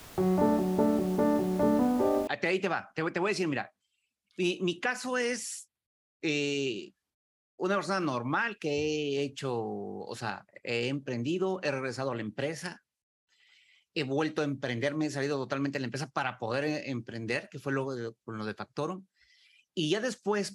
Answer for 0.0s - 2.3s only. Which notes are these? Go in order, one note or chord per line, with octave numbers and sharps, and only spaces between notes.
F#3
A3 D4
F#3
A3 D4
F#3
A3 D4
F#3
A3 D4
B3
D4 G4 C5 D#5